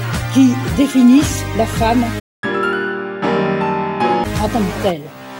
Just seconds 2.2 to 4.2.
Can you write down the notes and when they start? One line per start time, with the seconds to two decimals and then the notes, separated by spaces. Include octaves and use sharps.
2.43 A#2 G3 A#3 D4 G#6
2.54 E6
2.63 F6
2.73 F#6
3.22 F#2 D#3 G3 A#3
3.61 A5
4.00 A#2 F#3 B3 D4 G#5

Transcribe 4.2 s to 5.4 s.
en tant que telle.